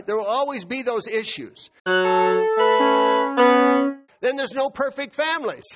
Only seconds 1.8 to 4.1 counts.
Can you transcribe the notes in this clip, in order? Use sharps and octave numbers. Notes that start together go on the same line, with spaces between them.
F#3 F#6
A4
A3 B4
C#4
B3